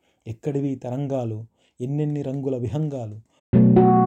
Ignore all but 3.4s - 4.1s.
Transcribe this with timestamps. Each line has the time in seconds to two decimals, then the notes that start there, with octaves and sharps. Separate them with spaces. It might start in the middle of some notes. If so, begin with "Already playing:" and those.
3.53 B2 F#3 A3
3.76 F#4